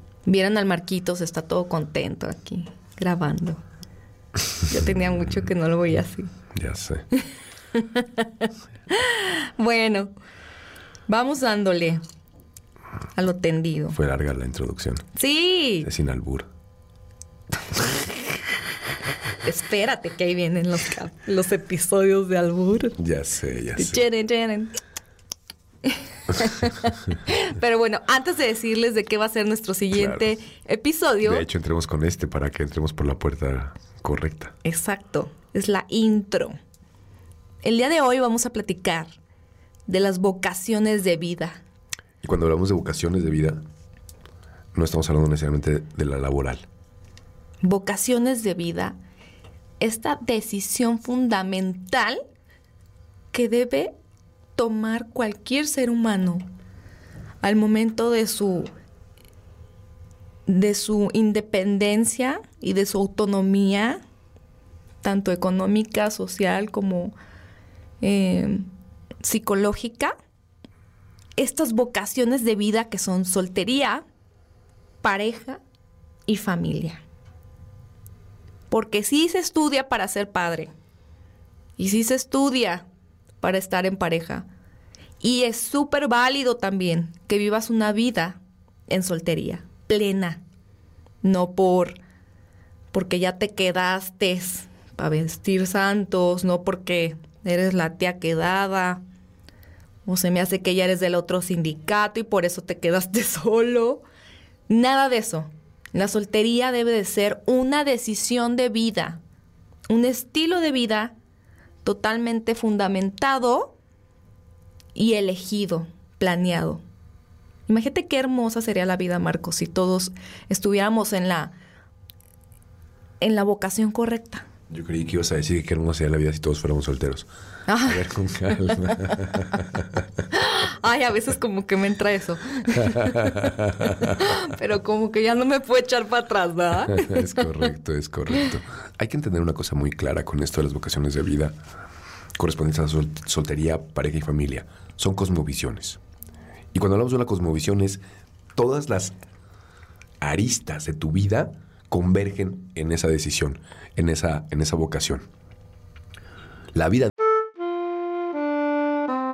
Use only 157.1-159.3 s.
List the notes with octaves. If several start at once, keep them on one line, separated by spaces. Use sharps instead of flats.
A4
F4
D4
C4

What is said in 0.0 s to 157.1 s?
Vieran al Marquitos, está todo contento aquí, grabando. Yo tenía mucho que no lo veía así. Ya sé. bueno, vamos dándole a lo tendido. Fue larga la introducción. Sí. Es sin albur. Espérate que ahí vienen los, los episodios de albur. Ya sé, ya sé. Pero bueno, antes de decirles de qué va a ser nuestro siguiente episodio. De hecho, entremos con este para que entremos por la puerta correcta. Exacto. Es la intro. El día de hoy vamos a platicar de las vocaciones de vida. Y cuando hablamos de vocaciones de vida, no estamos hablando necesariamente de la laboral. Vocaciones de vida, esta decisión fundamental que debe tomar cualquier ser humano al momento de su de su independencia y de su autonomía, tanto económica, social como eh, psicológica, estas vocaciones de vida que son soltería, pareja y familia. Porque sí se estudia para ser padre y sí se estudia para estar en pareja. Y es súper válido también que vivas una vida en soltería, plena, no por porque ya te quedaste para vestir santos, no porque eres la tía quedada, o se me hace que ya eres del otro sindicato y por eso te quedaste solo. Nada de eso. La soltería debe de ser una decisión de vida, un estilo de vida totalmente fundamentado y elegido, planeado. Imagínate qué hermosa sería la vida, Marcos, si todos estuviéramos en la en la vocación correcta. Yo creí que ibas a decir que qué hermosa sería la vida si todos fuéramos solteros. A ver, con calma. Ay, a veces como que me entra eso. Pero como que ya no me puedo echar para atrás, ¿verdad? es correcto, es correcto. Hay que entender una cosa muy clara con esto de las vocaciones de vida correspondientes a la soltería, pareja y familia. Son cosmovisiones. Y cuando hablamos de una cosmovisión es todas las aristas de tu vida convergen en esa decisión, en esa, en esa vocación. La vida